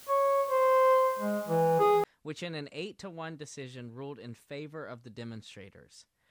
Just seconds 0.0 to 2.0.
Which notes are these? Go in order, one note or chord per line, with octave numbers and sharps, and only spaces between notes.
C#5
C5
G#3
E3
G#4